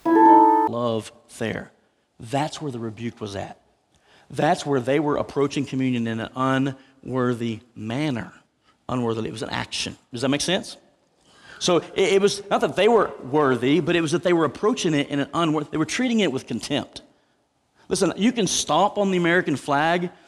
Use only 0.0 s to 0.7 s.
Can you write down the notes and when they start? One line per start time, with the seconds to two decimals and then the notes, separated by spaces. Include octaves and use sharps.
0.05 E4
0.15 A4
0.25 D#4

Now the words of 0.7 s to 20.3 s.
love there. That's where the rebuke was at. That's where they were approaching communion in an unworthy manner. Unworthily, it was an action. Does that make sense? So it, it, was not that they were worthy, but it was that they were approaching it in an unworthy, they were treating it with contempt. Listen, you can stomp on the American flag,